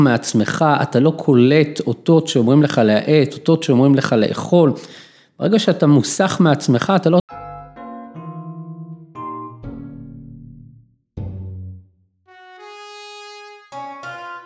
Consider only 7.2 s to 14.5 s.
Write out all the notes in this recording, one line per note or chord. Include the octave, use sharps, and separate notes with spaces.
G1 C4 B4 F5 G#5 E6
A#3 C#4 F4 B4
D#3 E3 E4 F4
A#2 D#4 G4 C6
D1 A#2 C#4
F#2
F#4
G#4
C#4
F4 B4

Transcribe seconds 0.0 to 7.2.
מעצמך, אתה לא קולט אותות שאומרים לך להאט, אותות שאומרים לך לאכול. ברגע שאתה מוסך מעצמך, אתה לא